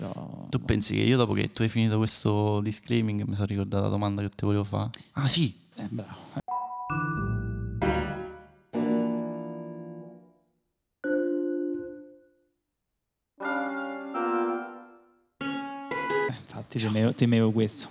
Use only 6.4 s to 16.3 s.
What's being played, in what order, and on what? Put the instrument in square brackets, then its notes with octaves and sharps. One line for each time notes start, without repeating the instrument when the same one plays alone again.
[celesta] F#5 B5
[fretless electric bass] D3 E3 [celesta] D6 F#6 E7
[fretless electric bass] A#1 A2 G3
[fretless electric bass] D2 [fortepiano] F#3 G3 [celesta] D#5 F5
[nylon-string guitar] E3 F3 A#3 D4 F#4
[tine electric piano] D4 F4 C5 F#6
[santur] G3 D4 F5 [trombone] C#4
[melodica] A#3 G5 E6 [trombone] B3 [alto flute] F4
[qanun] C#4
B4
G#4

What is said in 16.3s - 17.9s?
infatti temevo, temevo questo.